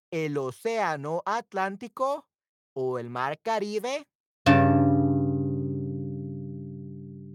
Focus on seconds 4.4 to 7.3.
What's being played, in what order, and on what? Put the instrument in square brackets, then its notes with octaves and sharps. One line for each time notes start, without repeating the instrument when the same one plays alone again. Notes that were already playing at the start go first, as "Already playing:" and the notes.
[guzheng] G2 C#3 A5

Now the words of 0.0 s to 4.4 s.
el Océano Atlántico o el Mar Caribe